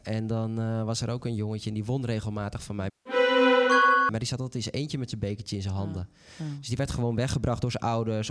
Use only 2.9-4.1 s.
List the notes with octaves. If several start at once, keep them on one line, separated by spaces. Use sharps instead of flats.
C4 B4
C#6 F#6 G#6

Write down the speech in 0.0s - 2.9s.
En dan eh, was er ook een jongetje en die won regelmatig van mij.